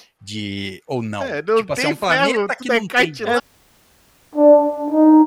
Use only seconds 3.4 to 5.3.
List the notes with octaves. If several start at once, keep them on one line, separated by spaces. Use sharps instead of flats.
D4
D#4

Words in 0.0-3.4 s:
de. ou não. É, não tipo assim, é um planeta ferro, que tudo é não tem. cartilagem.